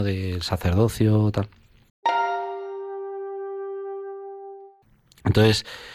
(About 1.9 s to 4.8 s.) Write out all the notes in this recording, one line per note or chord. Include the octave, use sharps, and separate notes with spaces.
G4 F5 A#5